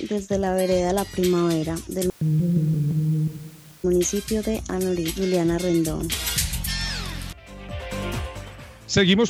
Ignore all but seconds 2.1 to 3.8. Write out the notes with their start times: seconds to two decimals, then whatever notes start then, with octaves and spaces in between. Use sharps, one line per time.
2.21 D#3
2.39 F3
2.56 D#3
2.73 D3
2.91 D#3